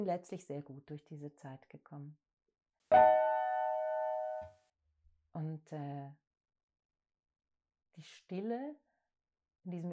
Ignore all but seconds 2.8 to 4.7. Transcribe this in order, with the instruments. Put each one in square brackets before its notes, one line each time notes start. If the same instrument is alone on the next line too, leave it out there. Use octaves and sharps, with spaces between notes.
[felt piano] D#5 F#5 A5